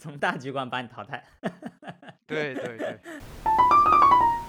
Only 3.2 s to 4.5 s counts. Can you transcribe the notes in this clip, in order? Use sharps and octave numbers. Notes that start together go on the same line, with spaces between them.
A5
B5
D6
D#6
D6
C#6
B5
A#5